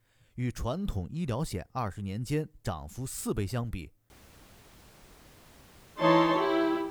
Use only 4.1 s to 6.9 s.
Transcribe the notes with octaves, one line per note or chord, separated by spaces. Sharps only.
E3 D#4 E4 C#5 A5 C6
E4 G4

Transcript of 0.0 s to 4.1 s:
与传统医疗险二十年间涨幅四倍相比，